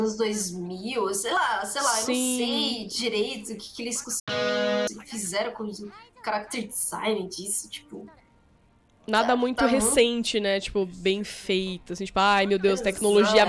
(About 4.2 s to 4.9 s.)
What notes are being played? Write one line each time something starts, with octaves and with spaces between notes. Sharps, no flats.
G#3 B3